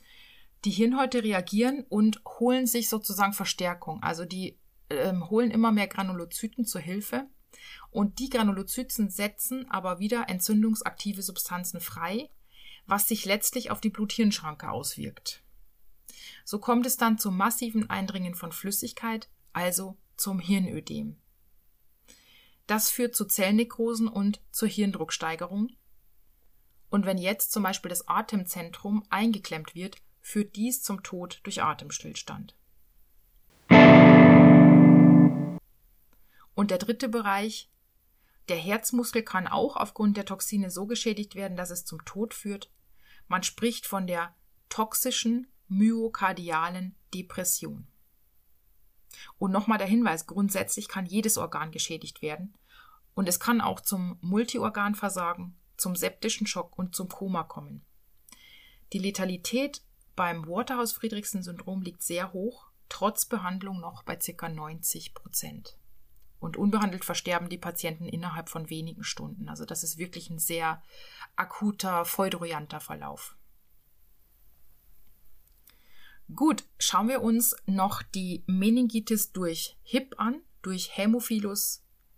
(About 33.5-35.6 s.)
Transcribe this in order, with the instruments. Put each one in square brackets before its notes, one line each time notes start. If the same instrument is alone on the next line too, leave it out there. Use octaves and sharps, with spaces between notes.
[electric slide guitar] D3 F3 B3 D4 A4 E5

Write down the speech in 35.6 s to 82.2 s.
Und der dritte Bereich, Der Herzmuskel kann auch aufgrund der Toxine so geschädigt werden, dass es zum Tod führt. Man spricht von der toxischen myokardialen Depression. Und nochmal der Hinweis, grundsätzlich kann jedes Organ geschädigt werden und es kann auch zum Multiorganversagen, zum septischen Schock und zum Koma kommen. Die Letalität beim Waterhouse-Friedrichsen-Syndrom liegt sehr hoch, trotz Behandlung noch bei ca. 90 Prozent. Und unbehandelt versterben die Patienten innerhalb von wenigen Stunden. Also das ist wirklich ein sehr akuter, feudroyanter Verlauf. Gut, schauen wir uns noch die Meningitis durch HIP an, durch Hämophilus